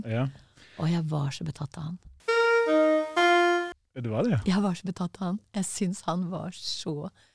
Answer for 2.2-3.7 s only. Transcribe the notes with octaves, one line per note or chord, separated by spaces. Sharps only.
A#4
D#4
F4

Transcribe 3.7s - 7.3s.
Det var det, ja. Jeg var så betatt av han. Jeg syns han var så